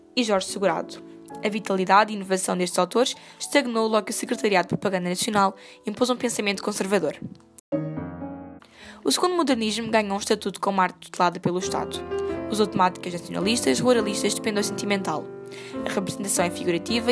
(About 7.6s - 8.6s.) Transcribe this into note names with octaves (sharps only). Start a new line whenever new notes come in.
D#3 C#5
F2
C#4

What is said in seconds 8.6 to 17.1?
O segundo modernismo ganhou um estatuto como arte tutelada pelo Estado. Usou temáticas nacionalistas, ruralistas de pendor sentimental. A representação é figurativa